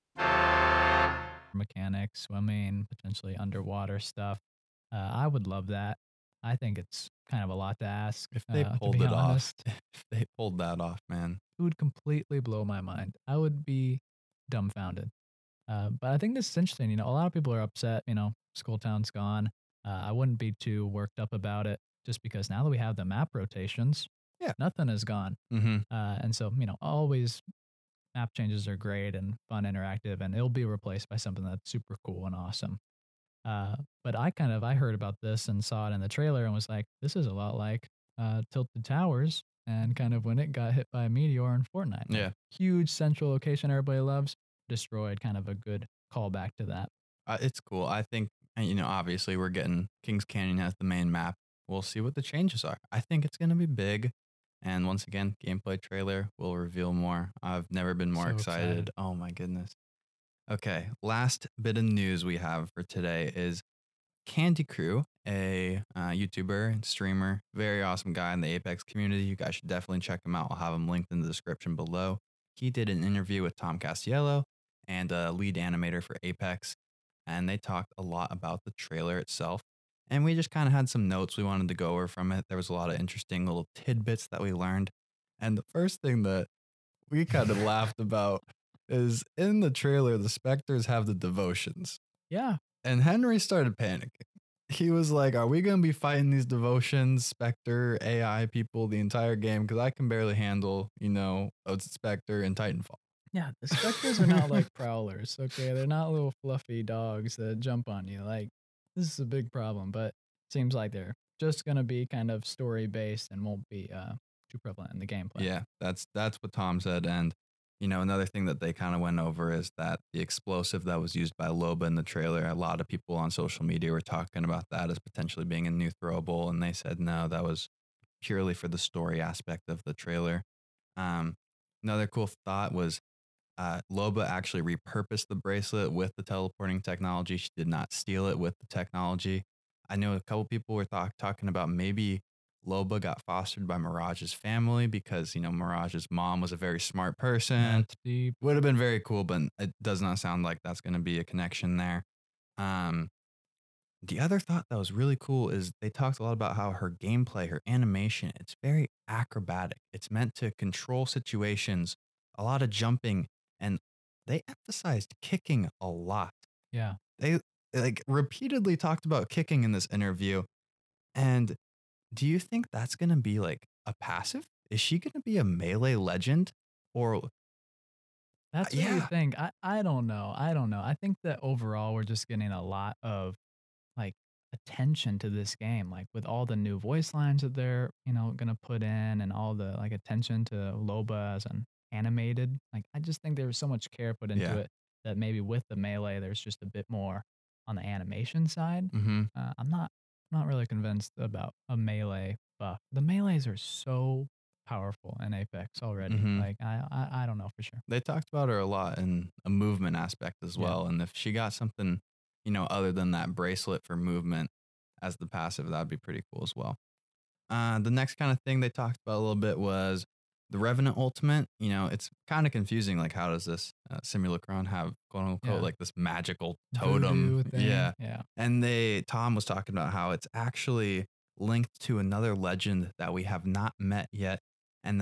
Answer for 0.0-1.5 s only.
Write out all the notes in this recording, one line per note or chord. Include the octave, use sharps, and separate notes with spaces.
D#2 C3 F#3 F4 A4 C5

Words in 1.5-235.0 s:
mechanic, swimming, potentially underwater stuff. Uh, I would love that. I think it's kind of a lot to ask. If they uh, pulled it off, if they pulled that off, man. it would completely blow my mind. I would be dumbfounded. Uh, but I think this is interesting. You know, a lot of people are upset. You know, Skulltown's gone. Uh, I wouldn't be too worked up about it, just because now that we have the map rotations, Yeah. nothing is gone. Mm-hmm. Uh, and so, you know, always map changes are great and fun, interactive, and it'll be replaced by something that's super cool and awesome. Uh, but I kind of I heard about this and saw it in the trailer and was like, this is a lot like uh, Tilted Towers and kind of when it got hit by a meteor in Fortnite. Yeah. huge central location everybody loves, destroyed. Kind of a good callback to that. Uh, it's cool. I think, you know, obviously we're getting Kings Canyon as the main map. We'll see what the changes are. I think it's going to be big. And once again, gameplay trailer will reveal more. I've never been more So excited. excited. Oh my goodness. Okay, last bit of news we have for today is Kandyrew, a uh, YouTuber and streamer, very awesome guy in the Apex community. You guys should definitely check him out. I'll have him linked in the description below. He did an interview with Tom Casiello and a lead animator for Apex, and they talked a lot about the trailer itself. And we just kind of had some notes we wanted to go over from it. There was a lot of interesting little tidbits that we learned. And the first thing that we kind of laughed about is in the trailer, the Spectres have the devotions. Yeah, And Henry started panicking. He was like, Are we going to be fighting these devotions, Spectre, AI people the entire game? Because I can barely handle, you know, a Spectre and Titanfall. Yeah. The specters are not like prowlers. Okay, they're not little fluffy dogs that jump on you. Like this is a big problem, but seems like they're just gonna be kind of story based and won't be uh, too prevalent in the gameplay. Yeah, that's that's what Tom said. And you know, another thing that they kind of went over is that the explosive that was used by Loba in the trailer. A lot of people on social media were talking about that as potentially being a new throwable, and they said no, that was purely for the story aspect of the trailer. Um, another cool thought was uh, Loba actually repurposed the bracelet with the teleporting technology. She did not steal it with the technology. I know a couple people were talk- talking about maybe Loba got fostered by Mirage's family because, you know, Mirage's mom was a very smart person. That's deep. Would have been very cool, but it does not sound like that's going to be a connection there. Um, the other thought that was really cool is they talked a lot about how her gameplay, her animation, it's very acrobatic. It's meant to control situations, a lot of jumping, and they emphasized kicking a lot Yeah. they like repeatedly talked about kicking in this interview. And do you think that's going to be like a passive? Is she going to be a melee legend or That's what you think. I, I don't know. I don't know. I think that overall we're just getting a lot of like attention to this game, like with all the new voice lines that they're, you know, gonna put in and all the like attention to Loba as an animated. Like I just think there was so much care put into Yeah. it that maybe with the melee there's just a bit more on the animation side. Mhm. Uh, I'm not not really convinced about a melee buff. The melees are so powerful in Apex already. Mhm. Like I, I I don't know for sure. they talked about her a lot in a movement aspect as Yeah. well. And if she got something, you know, other than that bracelet for movement as the passive, that'd be pretty cool as well. Uh, the next kind of thing they talked about a little bit was the Revenant Ultimate. You know, it's kind of confusing. Like, how does this uh, Simulacrum have quote unquote Yeah. like this magical totem? Yeah. Yeah. And they Tom was talking about how it's actually linked to another legend that we have not met yet, and